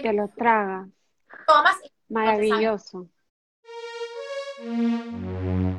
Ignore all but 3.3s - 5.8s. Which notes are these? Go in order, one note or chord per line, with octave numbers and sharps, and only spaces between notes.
A#4
C#5
A#3
F#2